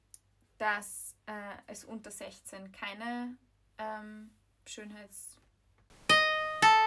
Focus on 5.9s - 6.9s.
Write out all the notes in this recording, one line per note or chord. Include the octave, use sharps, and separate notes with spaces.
D#5
A4